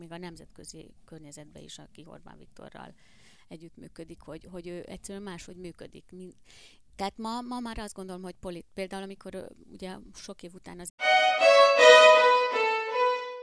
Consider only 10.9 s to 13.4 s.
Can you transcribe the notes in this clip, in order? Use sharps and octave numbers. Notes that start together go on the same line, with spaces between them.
D#5 F#5
C#5 E5
B4 D#5
B4
A4
B4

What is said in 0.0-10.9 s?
még a nemzetközi környezetbe is, aki Orbán Viktorral együttműködik, hogy, hogy ő egyszerűen máshogy működik. Tehát ma, ma már azt gondolom, hogy polit, például amikor ugye sok év után az